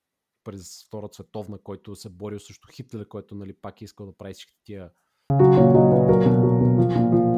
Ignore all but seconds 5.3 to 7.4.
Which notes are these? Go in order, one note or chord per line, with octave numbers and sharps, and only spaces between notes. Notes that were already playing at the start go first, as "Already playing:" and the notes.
Already playing: C#3
F#3 F#4
A#2 C#5
F#3 D#5
A#2 B4
F#3 A#4
B2
F#3
B2
F3
A#2
F3